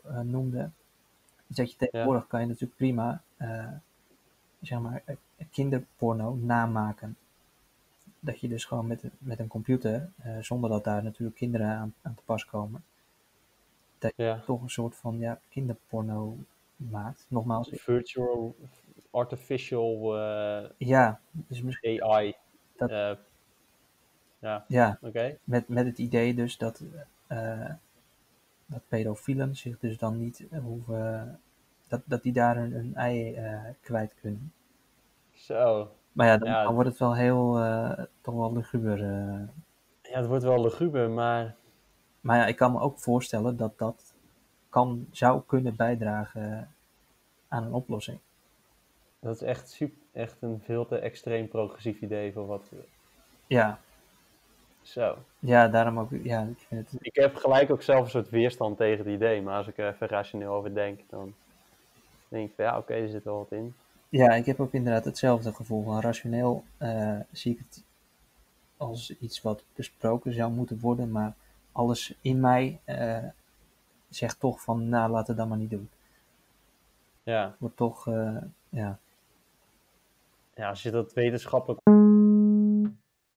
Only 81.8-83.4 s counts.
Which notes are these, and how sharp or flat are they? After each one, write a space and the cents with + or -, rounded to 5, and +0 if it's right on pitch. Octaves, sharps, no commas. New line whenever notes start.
G#3 +10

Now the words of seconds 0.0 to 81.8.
eh, noemde. Dus dat je tegenwoordig kan je natuurlijk prima eh, zeg maar, kinderporno namaken. Dat je dus gewoon met, met een computer, zonder dat daar natuurlijk kinderen aan, aan te pas komen, Ja. toch een soort van ja, kinderporno maakt. Nogmaals, Virtual, artificial ja, dus misschien, AI. Dat- ja, ja, oké. met, met het idee dus dat, dat pedofielen zich dus dan niet eh, hoeven, dat, dat die daar een, een ei eh, kwijt kunnen. Zo. Maar ja, dan, Ja. dan wordt het wel heel, eh, toch wel luguber. Ja, het wordt wel luguber, maar Maar ja, ik kan me ook voorstellen dat dat kan, zou kunnen bijdragen aan een oplossing. dat is echt, super, echt een veel te extreem progressief idee voor wat... Ja, Zo. ja daarom ook, ja, ik vind het, Ik heb gelijk ook zelf een soort weerstand tegen het idee, maar als ik er even rationeel over denk, dan denk ik van ja, oké, er zit wel wat in. ja, ik heb ook inderdaad hetzelfde gevoel van rationeel eh, zie ik het als iets wat besproken zou moeten worden, maar alles in mij eh, zegt toch van, nou, laten we dat maar niet doen. Ja. Wordt toch, eh, ja, ja, als je dat wetenschappelijk